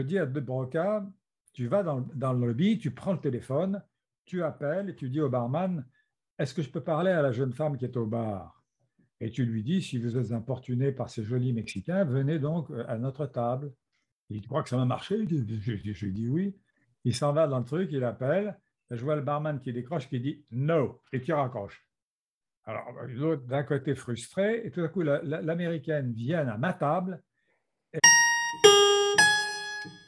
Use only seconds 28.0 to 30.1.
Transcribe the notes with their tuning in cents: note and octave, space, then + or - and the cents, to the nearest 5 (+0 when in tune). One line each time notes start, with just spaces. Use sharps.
A#5 +10
G#4 -40
G#5 +20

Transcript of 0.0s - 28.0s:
dis à De Broca, tu vas dans, dans le lobby, tu prends le téléphone, tu appelles et tu dis au barman, est-ce que je peux parler à la jeune femme qui est au bar Et tu lui dis, si vous êtes importuné par ces jolis Mexicains, venez donc à notre table. Il croit que ça va marcher Je, je- dis oui. Il s'en va dans le truc, il appelle. Je vois le barman qui décroche, qui dit no, et qui raccroche. Alors, l'autre d'un côté frustré, et tout à coup, la- la- l'américaine vient à ma table et